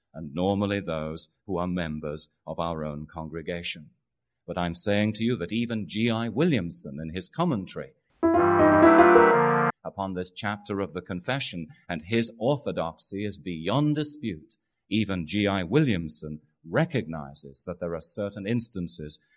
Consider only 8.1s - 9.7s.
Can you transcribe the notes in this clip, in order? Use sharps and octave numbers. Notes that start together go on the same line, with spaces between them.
E4
G2 E3 G3 F4
D#4
D#4
F#3 A3 D4 E4 G4 B4
F4
A#4
D3 F3 A#3